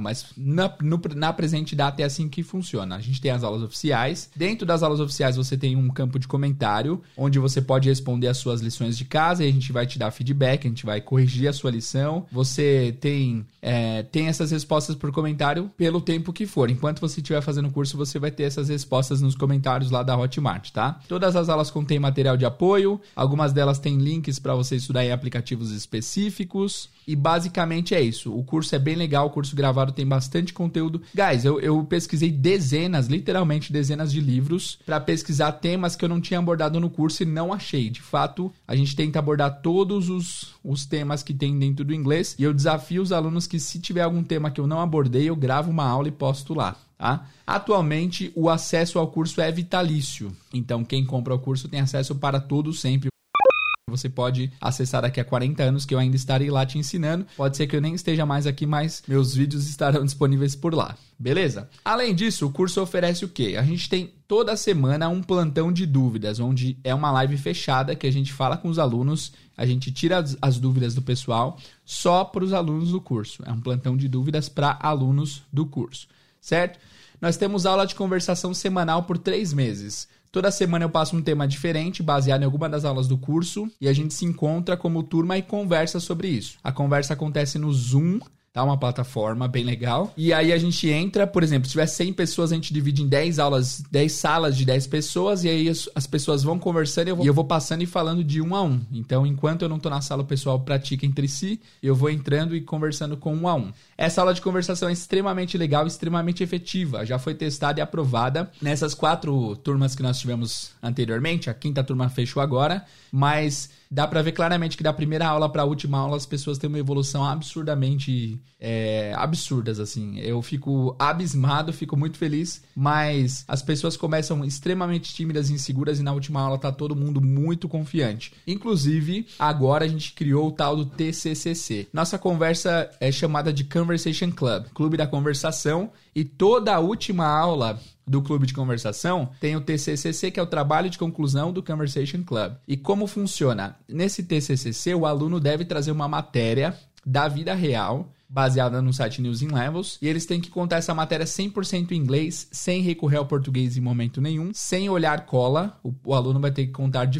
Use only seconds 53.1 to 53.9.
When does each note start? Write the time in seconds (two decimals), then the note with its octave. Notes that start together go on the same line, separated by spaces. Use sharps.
53.35 D6
53.40 G#5
53.45 C5
53.50 D#6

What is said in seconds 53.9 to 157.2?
Você pode acessar daqui a 40 anos, que eu ainda estarei lá te ensinando. Pode ser que eu nem esteja mais aqui, mas meus vídeos estarão disponíveis por lá. Beleza? Além disso, o curso oferece o quê? A gente tem toda semana um plantão de dúvidas, onde é uma live fechada que a gente fala com os alunos, a gente tira as dúvidas do pessoal só para os alunos do curso. É um plantão de dúvidas para alunos do curso, certo? Nós temos aula de conversação semanal por três meses. Toda semana eu passo um tema diferente, baseado em alguma das aulas do curso, e a gente se encontra como turma e conversa sobre isso. A conversa acontece no Zoom tá? Uma plataforma bem legal. E aí a gente entra, por exemplo, se tiver 100 pessoas, a gente divide em 10 aulas, 10 salas de 10 pessoas, e aí as, as pessoas vão conversando e eu, vou, e eu vou passando e falando de um a um. Então, enquanto eu não tô na sala, o pessoal pratica entre si, eu vou entrando e conversando com um a um. Essa aula de conversação é extremamente legal, extremamente efetiva. Já foi testada e aprovada nessas quatro turmas que nós tivemos anteriormente. A quinta turma fechou agora, mas dá para ver claramente que da primeira aula para a última aula as pessoas têm uma evolução absurdamente é, absurdas assim. Eu fico abismado, fico muito feliz, mas as pessoas começam extremamente tímidas e inseguras e na última aula tá todo mundo muito confiante. Inclusive, agora a gente criou o tal do TCCC. Nossa conversa é chamada de Conversation Club, Clube da Conversação, e toda a última aula do clube de conversação, tem o TCCC, que é o trabalho de conclusão do Conversation Club. E como funciona? Nesse TCCC, o aluno deve trazer uma matéria da vida real baseada no site News in Levels, e eles têm que contar essa matéria 100% em inglês, sem recorrer ao português em momento nenhum, sem olhar cola, o, o aluno vai ter que contar de